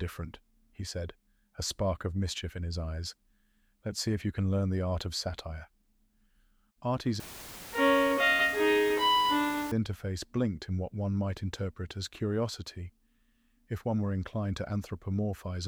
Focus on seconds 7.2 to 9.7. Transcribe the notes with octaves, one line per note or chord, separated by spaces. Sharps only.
C#4 A#4
D#5 F5
D#4 G#4
B5
D4